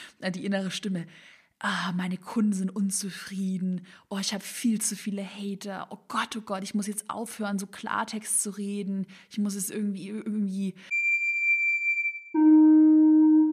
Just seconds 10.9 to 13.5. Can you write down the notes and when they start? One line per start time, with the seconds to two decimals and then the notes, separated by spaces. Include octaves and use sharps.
10.91 D7
12.34 D#4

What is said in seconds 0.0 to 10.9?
Die innere Stimme ah, meine Kunden sind unzufrieden, oh, ich habe viel zu viele Hater, oh Gott, oh Gott, ich muss jetzt aufhören, so Klartext zu reden, ich muss es irgendwie, irgendwie,